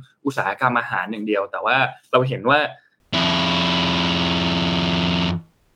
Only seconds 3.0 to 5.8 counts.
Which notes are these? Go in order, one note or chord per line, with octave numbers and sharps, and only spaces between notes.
F2 E4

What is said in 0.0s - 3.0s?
อุตสาหกรรมอาหารอย่างเดียว แต่ว่าเราเห็นว่า